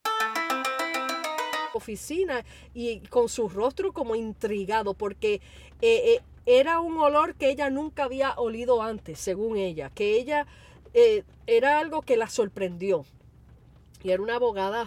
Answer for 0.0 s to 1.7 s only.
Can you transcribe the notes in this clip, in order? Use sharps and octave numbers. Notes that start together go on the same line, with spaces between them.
A4
A3
E4
C4
C4
E4
C4
E4
D#4
B4
D#4